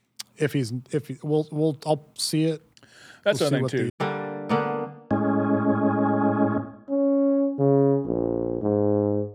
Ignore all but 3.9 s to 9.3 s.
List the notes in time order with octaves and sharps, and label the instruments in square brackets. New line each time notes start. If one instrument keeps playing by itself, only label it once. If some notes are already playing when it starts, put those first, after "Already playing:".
[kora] D3 G3 A#3
D3 A#3 B3
[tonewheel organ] A2 G#3 C#4
[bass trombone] C#4
C#3
A#1
G#2